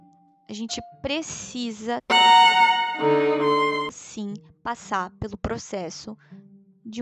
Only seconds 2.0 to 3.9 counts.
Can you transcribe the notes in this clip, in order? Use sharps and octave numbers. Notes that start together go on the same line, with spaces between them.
F#5 A#5
D3 D#4
C6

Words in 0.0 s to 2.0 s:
A gente precisa